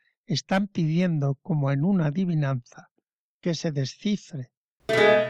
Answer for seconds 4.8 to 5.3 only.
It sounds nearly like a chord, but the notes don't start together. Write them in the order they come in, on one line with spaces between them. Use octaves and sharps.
A3 B2 G#3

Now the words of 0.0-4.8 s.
están pidiendo como en una adivinanza que se descifre.